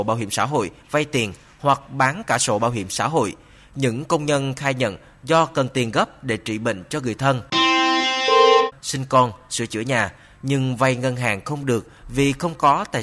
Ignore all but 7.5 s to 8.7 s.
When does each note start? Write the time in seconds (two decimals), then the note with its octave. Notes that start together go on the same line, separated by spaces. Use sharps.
7.53 C4 E4 C6
8.28 A4 A#4 C5 C6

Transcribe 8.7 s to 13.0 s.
sinh con, sửa chữa nhà, nhưng vay ngân hàng không được vì không có tài